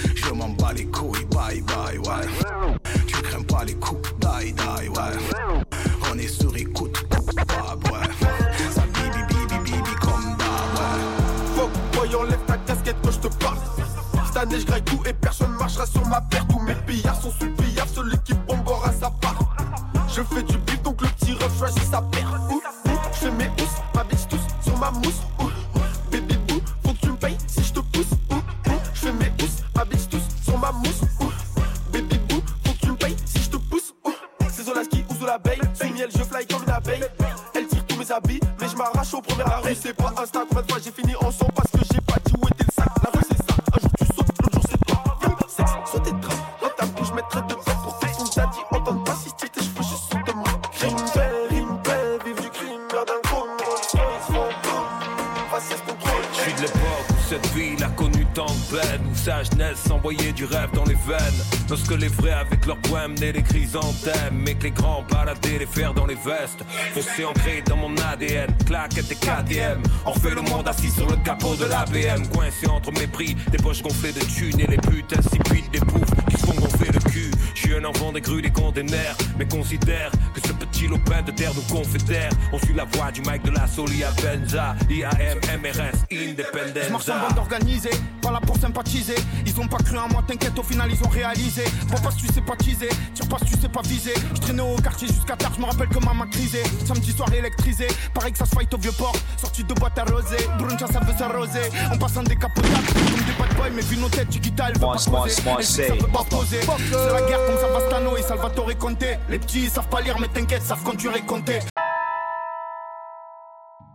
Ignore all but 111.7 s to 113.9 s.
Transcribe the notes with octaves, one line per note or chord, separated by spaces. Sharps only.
E5 G#5 A#5 B5 E6 A6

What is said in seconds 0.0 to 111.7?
Je m'en bats les couilles, bye bye ouais. Tu crains pas les coups, die die ouais. On est sur écoute, bab ouais. Ça bibi bibi bibi comme d'hab ouais. Fuck boy enlève ta casquette quand je te parle. Cette année je tout et personne marchera sur ma paire Tous mes pillards sont sous le les vrais avec leurs poèmes menaient les chrysanthèmes Mais que les grands baladaient les fers dans les vestes. Fossé ancré dans mon ADN, claquette et KTM On refait le monde assis sur le capot de la BM Coincé entre mépris, des poches gonflées de thunes Et les putes insipides des poufs qui se font gonfler le cul. Je suis un enfant des grues, des containers Mais considère petit lopin de terre nous confédère On suit la voie du mic de la Solia Benza IAM, MRS, Je marche en bande organisée, pas là pour sympathiser. Ils ont pas cru en moi, t'inquiète, au final ils ont réalisé. Bon, pas si tu sais pas teaser, tire pas si tu sais pas viser. Je traînais au quartier jusqu'à tard, je me rappelle que maman crisé. Samedi soir électrisé, pareil que ça se fight au vieux port. Sorti de boîte arrosée, bruncha ça veut s'arroser. On passe en décapotable, comme des bad boys, mais vu nos têtes, tu quittes, elle veut pas poser. Elle ça veut pas poser. C'est la guerre comme Savastano et Salvatore Conte. Les petits ils savent pas lire, mais t'inquiète, savent conduire et compter.